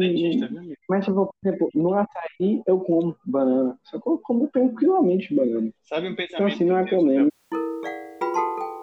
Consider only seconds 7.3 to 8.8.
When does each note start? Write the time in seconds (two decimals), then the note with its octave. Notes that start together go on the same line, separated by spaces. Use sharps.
7.52 E4 A4 A#4
7.83 G#4 D5 F5 F#5
8.21 F4 F#4 G#4 B4 G5 B5
8.34 G4 A4 F#5 A5 C6
8.57 A4 G5